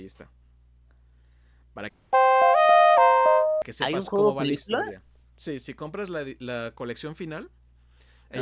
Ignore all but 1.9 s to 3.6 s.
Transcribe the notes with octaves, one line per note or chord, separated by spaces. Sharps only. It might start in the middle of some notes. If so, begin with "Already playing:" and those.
C5 G5
F5
D#5
F5
C5 A#5
D#5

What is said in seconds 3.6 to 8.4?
que ¿Hay un sepas cómo va la historia. Sí, si compras la, la colección final, hay